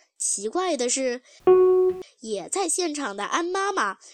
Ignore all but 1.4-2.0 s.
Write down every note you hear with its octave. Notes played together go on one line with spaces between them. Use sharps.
F#4